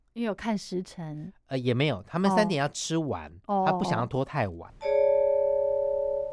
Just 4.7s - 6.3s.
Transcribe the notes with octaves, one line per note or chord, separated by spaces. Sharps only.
G#4 C#5 D5 A5